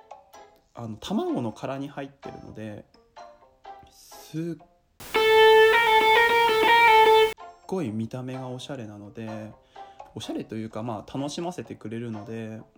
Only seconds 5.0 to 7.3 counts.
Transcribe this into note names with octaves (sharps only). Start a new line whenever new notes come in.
A4
A#4
A4
A4
A#4
A#4
A4
A4
A#4
A4
A4